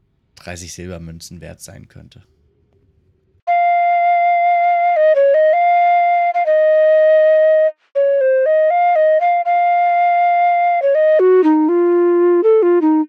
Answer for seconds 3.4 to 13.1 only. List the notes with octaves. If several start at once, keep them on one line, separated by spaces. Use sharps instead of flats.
F5
D#5
C#5
D#5
F5
F5
D#5
C#5
C5
D#5
F5
D#5
F5
F5
C#5
D#5
F#4
D#4
F4
A4
F4
D#4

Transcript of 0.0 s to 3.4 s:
30 Silbermünzen wert sein könnte.